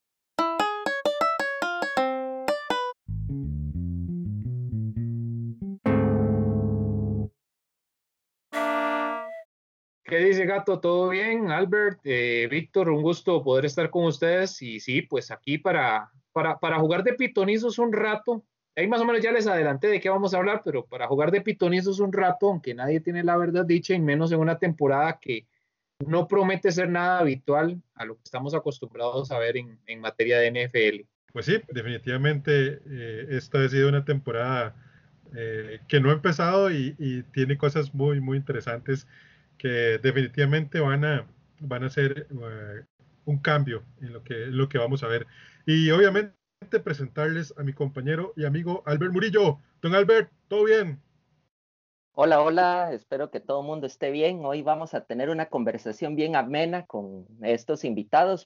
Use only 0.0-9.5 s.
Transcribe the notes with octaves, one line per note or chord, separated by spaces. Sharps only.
E4
G#4
C#5
D5
E5
C#5
F4
C#5
C4
D5
B4
G#1
C#3
D2
F2
F3
G#2
B2
A2
A#2
G3
D2 G#2 A3 C4
A#3 D4 E5